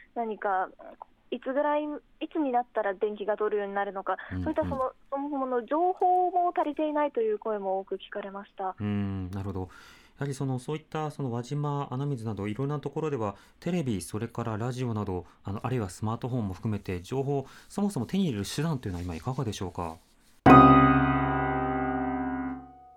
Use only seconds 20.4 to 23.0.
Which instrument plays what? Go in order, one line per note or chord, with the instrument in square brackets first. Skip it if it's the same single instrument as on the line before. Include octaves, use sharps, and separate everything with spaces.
[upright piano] C#2 C3 [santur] F#5 D#6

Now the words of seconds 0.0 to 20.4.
何かいつぐらい、いつになったら電気が取るようになるのか、うんうん、そういったそのそもそもの情報も足りていないという声も多く聞かれました。うんなるほど。やはりそのそういったその輪島、穴水などいろんなところではテレビ、それからラジオなどあのあるいはスマートフォンも含めて情報、そもそも手に入れる手段というのは今いかがでしょうか？